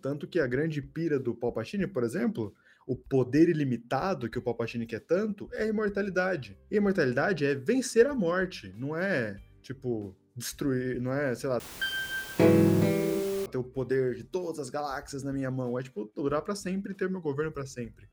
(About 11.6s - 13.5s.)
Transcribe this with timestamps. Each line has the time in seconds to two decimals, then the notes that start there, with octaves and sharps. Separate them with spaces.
11.82 G6
12.40 G#2 C#3 E3 F#3 G#3
12.82 G3